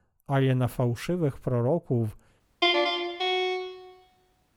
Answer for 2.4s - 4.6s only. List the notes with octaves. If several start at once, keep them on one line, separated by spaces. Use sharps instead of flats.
F4
D4
F4
F#4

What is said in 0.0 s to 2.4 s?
ale na fałszywych proroków,